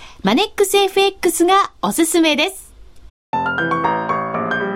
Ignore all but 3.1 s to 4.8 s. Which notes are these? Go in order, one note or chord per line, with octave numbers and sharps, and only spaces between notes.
F1 A5
F6
E3 G6
C#6
A1 A#5
A1 C#6
A#1 D6
G6
G3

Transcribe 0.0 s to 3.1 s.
マネックス FX がおすすめです。